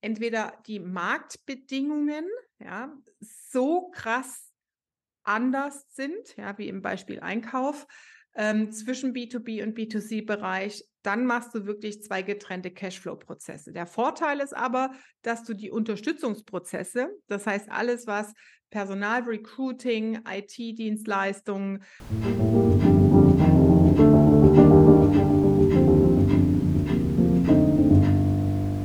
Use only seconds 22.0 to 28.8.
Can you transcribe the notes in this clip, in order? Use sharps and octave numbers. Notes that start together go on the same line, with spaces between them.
A2
G3 A#3
A2
G3 A#3
G1
F2 D3 G3
G1
F2 D3 G3
F1
F2 D#3
F1
F2 D#3
D2
D3 A3
D2
D3 A3
D#2
D#3 G3 A#3 D4
D#2
D#3 G3 A#3 D4
G2
D3 G3 D4
G2
D3 G3 D4
D#2
D3 F3 C4
D#2
D3 F3 C4
G1
F2 D3
G1
F2 D3
D2
C3 F3 A#3
D2
C3 F3 A#3
F2
D3 A3 C4 D#4
F2
D3 A3 C4 D#4
G1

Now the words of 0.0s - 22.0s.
entweder die Marktbedingungen ja so krass anders sind, ja, wie im Beispiel Einkauf, ähm, zwischen B2B und B2C-Bereich, dann machst du wirklich zwei getrennte Cashflow-Prozesse. Der Vorteil ist aber, dass du die Unterstützungsprozesse, das heißt alles, was Personal-Recruiting, IT-Dienstleistungen,